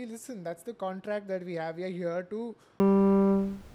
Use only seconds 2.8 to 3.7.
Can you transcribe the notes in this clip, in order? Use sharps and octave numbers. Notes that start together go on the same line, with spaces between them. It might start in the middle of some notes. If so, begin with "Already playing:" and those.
Already playing: G3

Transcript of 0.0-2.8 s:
Listen, that's the contract that we have. We are here to